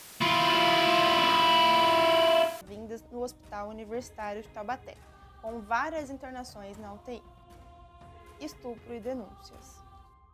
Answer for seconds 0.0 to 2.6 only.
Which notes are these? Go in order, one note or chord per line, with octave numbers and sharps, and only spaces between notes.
E4 F4